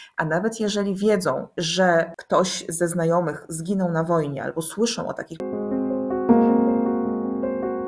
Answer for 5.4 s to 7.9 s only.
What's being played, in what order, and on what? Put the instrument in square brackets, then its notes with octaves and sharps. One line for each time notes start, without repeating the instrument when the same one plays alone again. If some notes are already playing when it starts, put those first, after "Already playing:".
Already playing: [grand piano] G#3 C4 F#4 C5
G#3
C4
C5
F#4
[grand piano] G#3 [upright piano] A#3
[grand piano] C4
C5
F#4
G#3
C4
C5
F#4